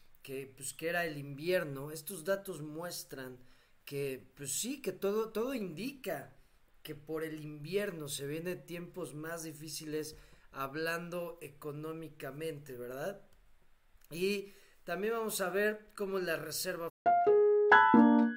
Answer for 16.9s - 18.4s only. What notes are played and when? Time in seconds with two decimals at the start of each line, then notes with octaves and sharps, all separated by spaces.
17.06 F5
17.27 G#4
17.72 A5 B5 E6 F#6 G#6
17.94 A#3 D4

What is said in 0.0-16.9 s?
que pues que era el invierno. Estos datos muestran que pues sí, que todo todo indica que por el invierno se vienen tiempos más difíciles hablando económicamente, ¿verdad? Y también vamos a ver cómo la Reserva